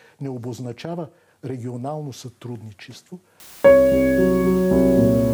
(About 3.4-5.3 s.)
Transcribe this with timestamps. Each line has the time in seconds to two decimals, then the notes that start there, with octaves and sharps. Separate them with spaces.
3.64 C2 C#5
3.91 C2
4.18 F#3
4.44 F#3
4.71 C2
4.98 A#2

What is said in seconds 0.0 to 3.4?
не обозначава регионално сътрудничество,